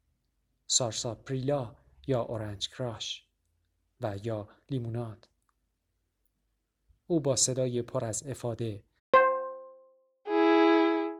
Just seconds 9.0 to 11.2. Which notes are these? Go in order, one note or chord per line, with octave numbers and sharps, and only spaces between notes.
C5
E4 G#4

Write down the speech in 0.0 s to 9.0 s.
سارسا پریلا یا اورنج کراش و یا لیموناد. او با صدای پر از افاده